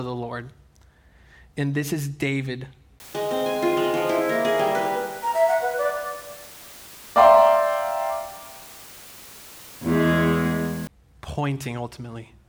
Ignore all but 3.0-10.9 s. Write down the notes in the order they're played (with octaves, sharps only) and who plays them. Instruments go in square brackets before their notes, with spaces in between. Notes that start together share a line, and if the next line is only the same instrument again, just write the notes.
[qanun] G#3
C4
G#5
F4
G#3
F3
E4
A#3
G#4
G3
B4
[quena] A#5
E5
F#5
B4
D5
[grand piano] D5 E5 F5 G5 A#5 C6
[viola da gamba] E2 G#3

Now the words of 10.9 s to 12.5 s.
pointing ultimately